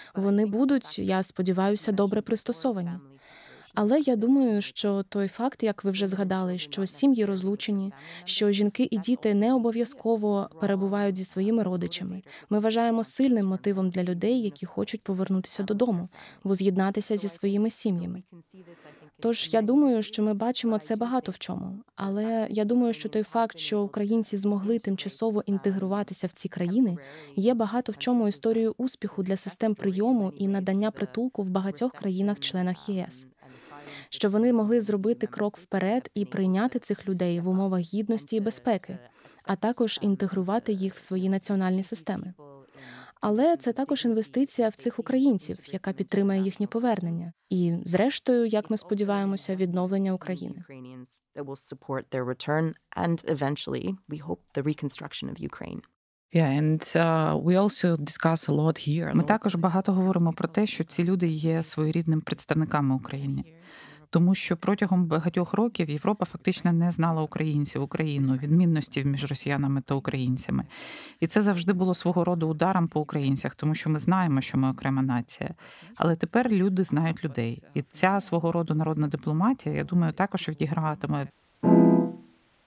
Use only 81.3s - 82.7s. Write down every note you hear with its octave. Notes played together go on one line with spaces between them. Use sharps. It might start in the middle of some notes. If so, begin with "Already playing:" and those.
C3 F3 G#3 B3 E4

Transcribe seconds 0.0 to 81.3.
Вони будуть, я сподіваюся, добре пристосовані. Але я думаю, що той факт, як ви вже згадали, що сім'ї розлучені, що жінки і діти не обов'язково перебувають зі своїми родичами. Ми вважаємо сильним мотивом для людей, які хочуть повернутися додому, воз'єднатися зі своїми сім'ями. Тож я думаю, що ми бачимо це багато в чому. Але я думаю, що той факт, що українці змогли тимчасово інтегруватися в ці країни, є багато в чому історією успіху для систем прийому і надання притулку в багатьох країнах-членах ЄС що вони могли зробити крок вперед і прийняти цих людей в умовах гідності і безпеки, а також інтегрувати їх в свої національні системи. Але це також інвестиція в цих українців, яка підтримує їхнє повернення, і, зрештою, як ми сподіваємося, відновлення України. Yeah, and uh, we also discuss a lot here. Ми також багато говоримо про те, що ці люди є своєрідним представниками України тому що протягом багатьох років Європа фактично не знала українців, Україну, відмінності між росіянами та українцями. І це завжди було свого роду ударом по українцях, тому що ми знаємо, що ми окрема нація. Але тепер люди знають людей, і ця свого роду народна дипломатія, я думаю, також відігратиме